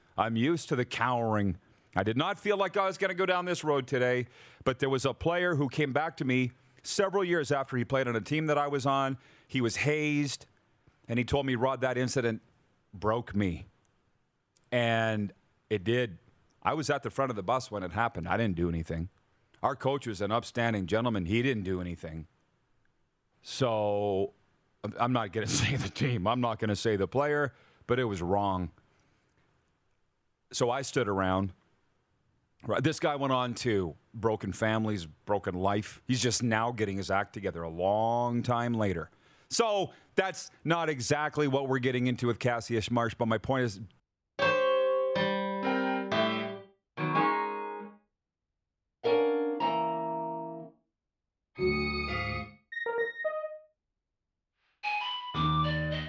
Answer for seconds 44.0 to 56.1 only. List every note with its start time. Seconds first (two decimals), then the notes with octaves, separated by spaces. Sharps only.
44.39 G4 C5 C#5 C#6
45.15 G3
45.63 C4 A#4 G5
46.11 A2 G4 E5
46.97 B2 D#3 F#3
47.15 G#3 C#4 D#4 A#4
49.03 C#4 D4 A#4 F5 F#5
49.60 C#3 E3 A#3 A#5
51.58 D2 F#3 D#6 C#7
52.08 G#2 F4
52.72 A#6
52.86 A#4
52.98 A#6
53.25 D#5
54.84 G#5
55.00 B5
55.34 D#2 D#3 D6
55.64 D5
55.91 D#5